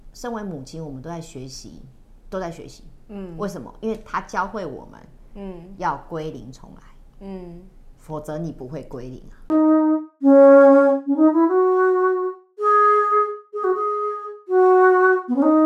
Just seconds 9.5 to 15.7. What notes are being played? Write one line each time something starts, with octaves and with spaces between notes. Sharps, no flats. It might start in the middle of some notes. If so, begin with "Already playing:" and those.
Already playing: D#4
C#4
C#4
D#4
E4
F#4
G#4
G#4
F#4
G#4
F#4
B3
C#4
D#4